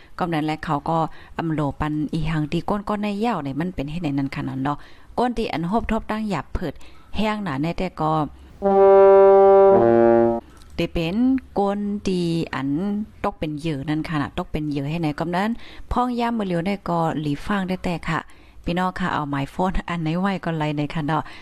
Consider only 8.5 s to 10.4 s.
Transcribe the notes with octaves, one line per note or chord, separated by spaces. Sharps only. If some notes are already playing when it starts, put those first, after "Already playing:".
G3
A#2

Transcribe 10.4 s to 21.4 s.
ได้เป็นกนดีอันตกเป็นเหยื่อนั่นค่ะตกเป็นเหยื่อให้ไหนก็นั้นพ้องย่ามมือเลียวได้ก็หลีฟังได้แต่ค่ะพี่น้องค่ะเอาไมโฟนอันไหนไหวก็ไลในค่ะเนาะ